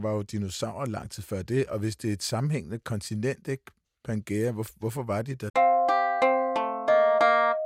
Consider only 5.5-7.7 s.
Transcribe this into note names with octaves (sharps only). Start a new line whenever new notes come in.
C4 F5
G4
C4
A3
A#3 D#5
A#3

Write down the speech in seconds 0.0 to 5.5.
var jo dinosaurer lang tid før det, og hvis det er et sammenhængende kontinent, ikke? Pangea. Hvor, hvorfor var de der